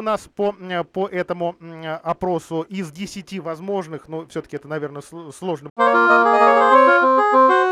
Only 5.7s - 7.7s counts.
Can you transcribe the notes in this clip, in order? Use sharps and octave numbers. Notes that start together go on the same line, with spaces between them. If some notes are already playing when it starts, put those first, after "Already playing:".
A#3 C5
C#5
F4
A#3 D#5
G#4
D#5
A#3
C#5
G#4 C5
C4 C#5
F4
C4
G#4
C4
F#4 C5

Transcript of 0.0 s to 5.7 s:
нас по, по этому опросу из 10 возможных, но все-таки это, наверное, сложно